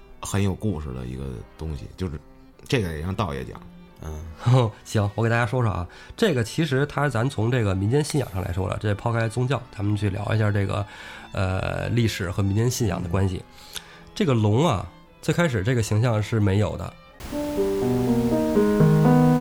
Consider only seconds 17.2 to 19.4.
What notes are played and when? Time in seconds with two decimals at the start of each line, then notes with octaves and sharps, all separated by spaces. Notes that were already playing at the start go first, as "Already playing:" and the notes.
17.32 D4
17.57 G3
17.81 B2
18.07 A#3
18.31 D#4
18.55 G#3
18.80 D#3
19.05 B3